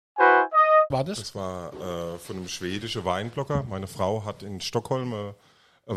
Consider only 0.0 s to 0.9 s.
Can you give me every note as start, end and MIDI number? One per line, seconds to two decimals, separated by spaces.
0.18 0.42 64
0.18 0.42 66
0.18 0.42 71
0.18 0.42 72
0.18 0.42 80
0.54 0.81 75